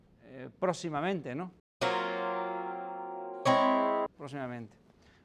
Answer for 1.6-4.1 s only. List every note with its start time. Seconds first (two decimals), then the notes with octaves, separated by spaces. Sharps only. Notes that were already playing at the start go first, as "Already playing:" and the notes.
1.81 F#3 A#3 C4 F4
3.45 G#3 C4 E4 C#5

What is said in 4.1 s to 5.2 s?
Próximamente.